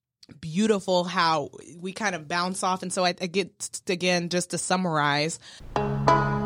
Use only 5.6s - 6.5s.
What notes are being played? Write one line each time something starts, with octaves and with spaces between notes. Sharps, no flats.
C#2 G#3
G#3 E4